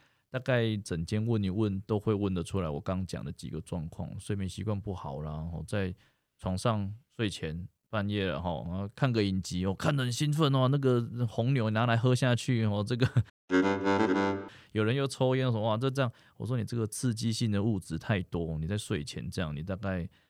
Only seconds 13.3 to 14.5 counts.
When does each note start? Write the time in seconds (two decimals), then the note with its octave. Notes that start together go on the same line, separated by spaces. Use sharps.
13.52 F#2
13.63 G2
13.83 G2
13.98 A2
14.07 F#2
14.14 G2